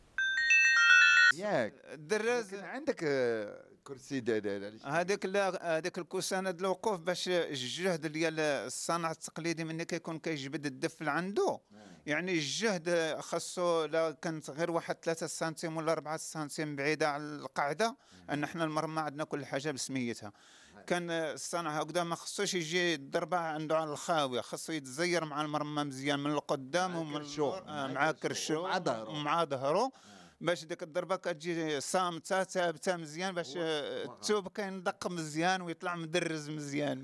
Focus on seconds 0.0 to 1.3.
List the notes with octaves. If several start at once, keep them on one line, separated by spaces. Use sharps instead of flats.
G6
A#6
E7
A#6
F6
F#6
A6
A#6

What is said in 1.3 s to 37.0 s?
ياك. الدراز عندك آه، كرسي دا- هذيك لا هذيك الكوسانه ديال الوقوف باش الجهد ديال الصنع التقليدي ملي كيكون كيجبد الدف عنده. يعني الجهد خاصو لا كانت غير واحد 3 سنتيم ولا 4 سنتيم بعيدة على القاعدة أن حنا المرمى عندنا كل حاجة بسميتها. كان الصنع هكذا ما خصوش يجي الضربة عنده على الخاوية خاصو يتزير مع المرمى مزيان من القدام ومن آه، مع مع كرشو. ومع ظهره. ومع ظهره. باش ديك الضربة كتجي صامته ثابته مزيان باش آه، الثوب كيندق مزيان ويطلع مدرز مزيان